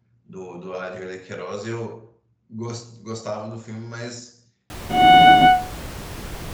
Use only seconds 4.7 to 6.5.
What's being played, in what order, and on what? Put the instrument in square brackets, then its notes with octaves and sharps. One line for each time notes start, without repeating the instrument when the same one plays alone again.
[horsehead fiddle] F#5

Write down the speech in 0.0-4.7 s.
do, do Adriano Queiroz, e eu gost, gostava do filme, mas